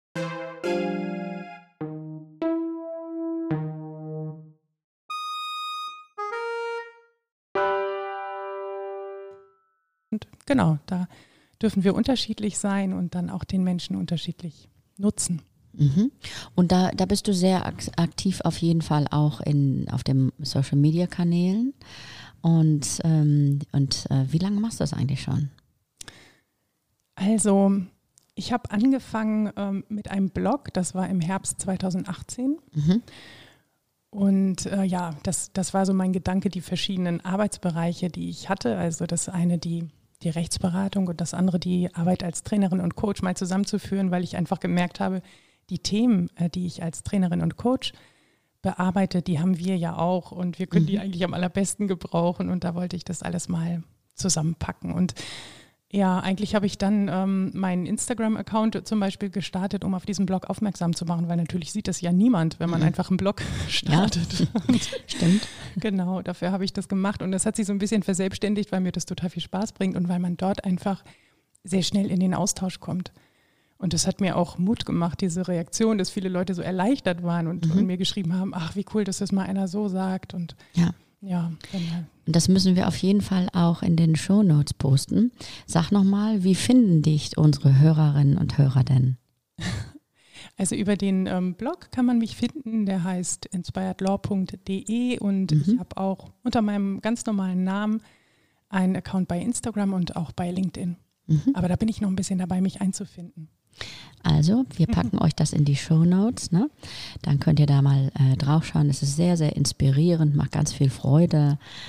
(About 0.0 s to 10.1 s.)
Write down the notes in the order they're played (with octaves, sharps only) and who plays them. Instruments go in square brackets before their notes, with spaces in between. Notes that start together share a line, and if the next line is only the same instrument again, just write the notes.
[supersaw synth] E3 C5
[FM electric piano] F3 G3 D4 [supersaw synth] F5 G#5 D#7
[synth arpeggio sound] D#3
E4
D#3
[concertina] D#6
G#4
A#4
[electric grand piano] G4 D5 B5 E6 F#6